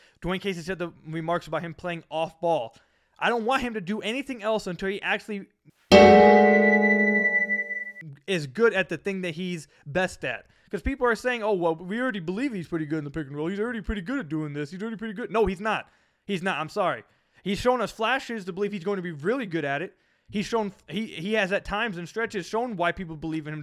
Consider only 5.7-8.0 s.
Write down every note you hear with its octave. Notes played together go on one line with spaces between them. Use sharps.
G#3 A3 F#4 A#4 D5 G#5 B6